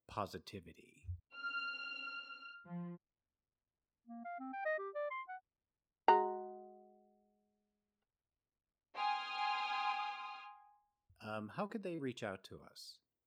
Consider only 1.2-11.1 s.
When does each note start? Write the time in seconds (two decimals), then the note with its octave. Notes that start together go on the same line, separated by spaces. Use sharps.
1.35 F6
2.65 F3
4.07 A#3
4.25 F5
4.40 C4
4.53 G5
4.65 D#5
4.78 G4
4.95 D5
5.11 C6
5.28 F#5
6.08 G#3 F#4 A#5
8.96 G5 G#5 C6 D#6 F6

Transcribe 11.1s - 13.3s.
Um, how could they reach out to us?